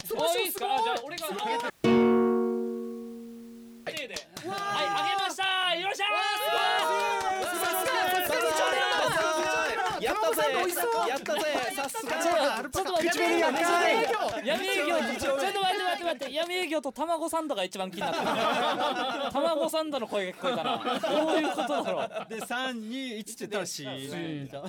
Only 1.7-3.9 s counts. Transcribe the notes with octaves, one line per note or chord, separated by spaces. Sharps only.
A#3 F#4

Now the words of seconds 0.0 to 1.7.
素晴あらしいすか？あじゃあ俺が上げた。